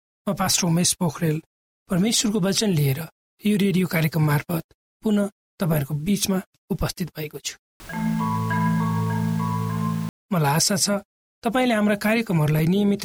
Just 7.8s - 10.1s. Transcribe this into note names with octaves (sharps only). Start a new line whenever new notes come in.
E3 A3
A2 B5
E3 A3 B5
A2 A#5
E3 A3
A2 B5
E3 A3 C6